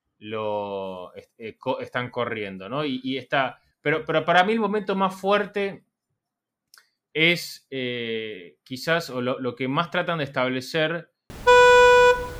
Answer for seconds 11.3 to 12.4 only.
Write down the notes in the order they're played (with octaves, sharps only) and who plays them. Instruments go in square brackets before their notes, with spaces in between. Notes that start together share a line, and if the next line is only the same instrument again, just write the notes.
[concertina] B4